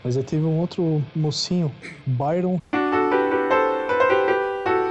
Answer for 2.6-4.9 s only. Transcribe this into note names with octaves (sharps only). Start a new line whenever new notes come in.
D4 F#4
F#4 A4
G4 B4
G4 B4
A4 C5
B4
C5
G4 B4
G4 B4
F#4 A4